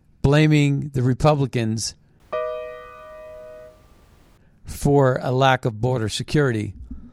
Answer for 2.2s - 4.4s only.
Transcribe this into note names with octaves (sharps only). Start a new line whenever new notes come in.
B4 D#5 D6